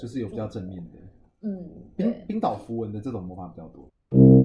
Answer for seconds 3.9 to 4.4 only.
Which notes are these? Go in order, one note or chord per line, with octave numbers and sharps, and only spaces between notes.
C2